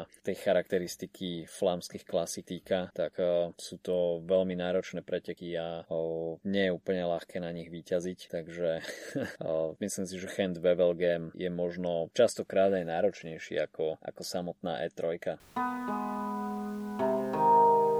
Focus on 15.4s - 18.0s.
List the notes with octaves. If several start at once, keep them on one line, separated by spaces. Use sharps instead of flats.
B3
G#3
C3
D#3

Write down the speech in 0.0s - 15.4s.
tej charakteristiky flámskych klasí týka, tak o, sú to veľmi náročné preteky a nie je úplne ľahké na nich vyťaziť, takže myslím si, že Hand Wevelgem je možno častokrát aj náročnejší ako, ako samotná E3.